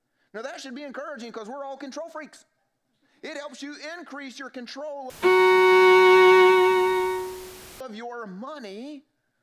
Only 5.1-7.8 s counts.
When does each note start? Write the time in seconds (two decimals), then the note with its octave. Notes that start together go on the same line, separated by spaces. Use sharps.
5.23 F#4 A#5